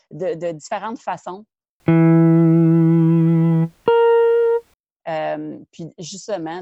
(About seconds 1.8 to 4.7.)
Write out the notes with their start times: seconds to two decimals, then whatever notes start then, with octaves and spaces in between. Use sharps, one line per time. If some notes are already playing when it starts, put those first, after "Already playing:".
1.88 E3
3.88 A#4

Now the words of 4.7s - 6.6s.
Euh, puis justement,